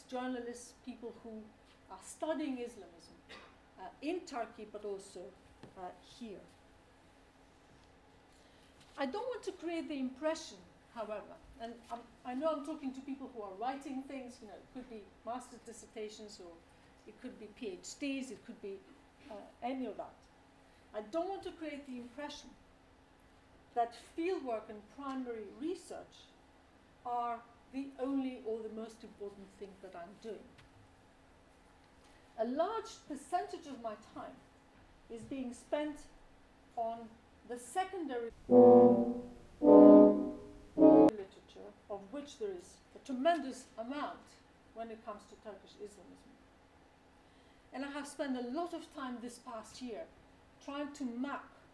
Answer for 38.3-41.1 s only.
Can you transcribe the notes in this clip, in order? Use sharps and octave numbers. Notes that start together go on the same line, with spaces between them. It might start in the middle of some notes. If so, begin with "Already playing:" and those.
A#2 G3 B3
B2 G#3 B3 C4 D4
F2 D3 G3 C#4 D#4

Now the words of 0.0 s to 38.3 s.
journalists, people who are studying Islamism uh, in Turkey but also uh, here. I don't want to create the impression, however, and I'm, i know I'm talking to people who are writing things, you know, it could be master's dissertations or it could be PhDs, it could be uh, any of that. I don't want to create the impression that fieldwork and primary research are the only or the most important thing that I'm doing. A large percentage of my time is being spent on the secondary